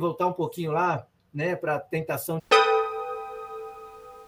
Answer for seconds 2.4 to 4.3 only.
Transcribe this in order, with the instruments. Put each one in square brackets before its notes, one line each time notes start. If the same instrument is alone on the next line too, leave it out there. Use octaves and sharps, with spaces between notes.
[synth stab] A4 B4 G5 D#6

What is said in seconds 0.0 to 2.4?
voltar um pouquinho lá, né, para a tentação